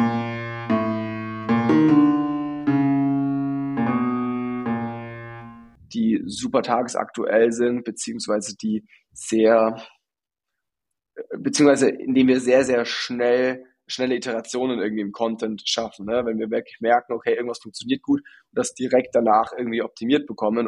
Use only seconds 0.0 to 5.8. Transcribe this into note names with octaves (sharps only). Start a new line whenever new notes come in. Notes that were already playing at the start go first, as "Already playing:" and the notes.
Already playing: A#2
A2
A#2
D#3
D3
C#3
A#2
B2
A#2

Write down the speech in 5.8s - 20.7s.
die super tagesaktuell sind, beziehungsweise die sehr, äh, beziehungsweise indem wir sehr, sehr schnell schnelle Iterationen irgendwie im Content schaffen. Ne? Wenn wir wirklich merken, okay, irgendwas funktioniert gut und das direkt danach irgendwie optimiert bekommen